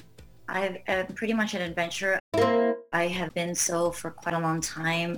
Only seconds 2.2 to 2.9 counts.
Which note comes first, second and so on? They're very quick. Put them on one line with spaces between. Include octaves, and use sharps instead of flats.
E4 A#3 C4